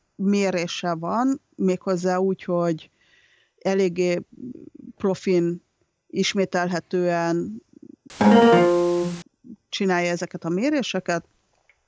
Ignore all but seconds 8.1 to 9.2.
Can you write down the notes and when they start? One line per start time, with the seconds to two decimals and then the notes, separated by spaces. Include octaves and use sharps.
8.21 G#2
8.31 A#3
8.42 A#3
8.52 F3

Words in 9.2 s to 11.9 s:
csinálja ezeket a méréseket,